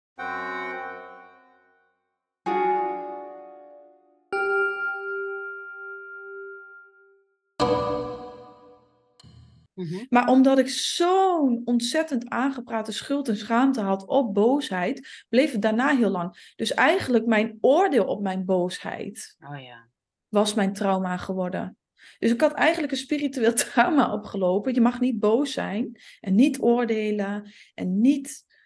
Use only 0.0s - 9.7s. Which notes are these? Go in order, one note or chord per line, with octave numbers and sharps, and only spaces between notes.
F#2 C4 F#4 F#5 G5
D4 F4 F#4 G#4
G4 F6
B3 D4